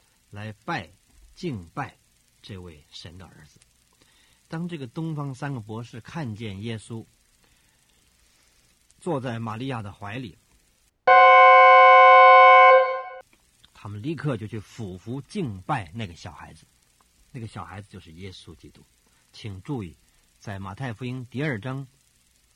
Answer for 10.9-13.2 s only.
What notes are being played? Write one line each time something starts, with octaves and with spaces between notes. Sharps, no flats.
C5 F#5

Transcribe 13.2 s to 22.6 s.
他们立刻就去俯伏敬拜那个小孩子。那个小孩子就是耶稣基督。请注意，在马太福音第二章